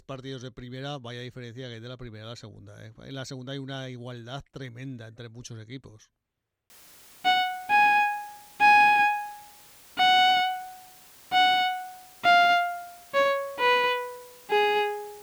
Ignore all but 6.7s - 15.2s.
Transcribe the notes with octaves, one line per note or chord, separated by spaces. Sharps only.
F#5
G#5
G#5
F#5
F#5
F5
C#5
B4
G#4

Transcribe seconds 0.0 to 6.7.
partidos de primera, vaya diferencia que hay de la primera a la segunda. ¿eh? En la segunda hay una igualdad tremenda entre muchos equipos.